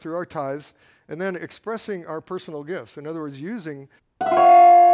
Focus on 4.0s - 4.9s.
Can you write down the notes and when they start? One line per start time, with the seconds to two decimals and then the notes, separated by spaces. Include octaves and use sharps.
4.21 F#5
4.26 E5
4.31 F4
4.37 C#5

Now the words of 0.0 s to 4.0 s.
through our tithes, and then expressing our personal gifts. In other words, using